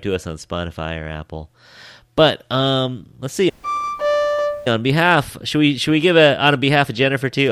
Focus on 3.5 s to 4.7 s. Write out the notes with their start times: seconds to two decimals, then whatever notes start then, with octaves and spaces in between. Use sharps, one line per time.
3.65 D6
4.01 D5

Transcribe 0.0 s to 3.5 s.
to us on Spotify or Apple. But um, let's see.